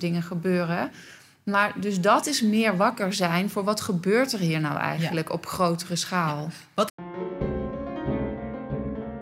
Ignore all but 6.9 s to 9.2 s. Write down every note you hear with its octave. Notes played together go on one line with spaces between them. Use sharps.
F3
F#3
A3
C#4
C#2 C3 F#3 A3 C4
C#4
F4
D#4
C#2 C3 F#3 A3 C#4
C4
A#3
C4
C#2 C3 F#3 A3 C#4
A3
A#3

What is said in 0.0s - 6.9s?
dingen gebeuren... Maar dus dat is meer wakker zijn voor wat gebeurt er hier nou eigenlijk op grotere schaal. Wat